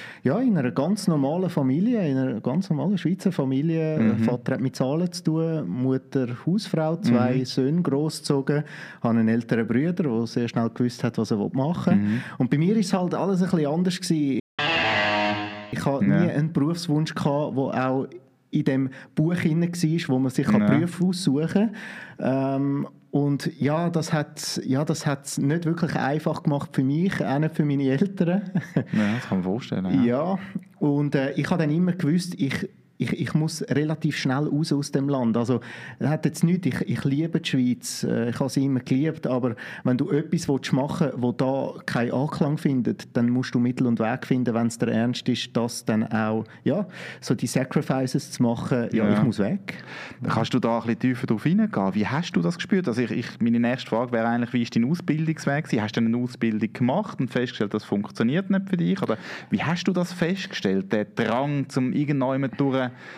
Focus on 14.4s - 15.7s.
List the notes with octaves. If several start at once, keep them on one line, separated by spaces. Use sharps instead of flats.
D3
E3
E2
A2
G#2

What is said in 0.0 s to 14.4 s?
ja, in einer ganz normalen Familie, in einer ganz normalen Schweizer Familie. Mhm. Vater hat mit Zahlen zu tun, Mutter Hausfrau, zwei mhm. Söhne großgezogen, habe einen älteren Bruder, der sehr schnell gewusst hat, was er machen will. Mhm. Und bei mir ist halt alles ein bisschen anders gewesen.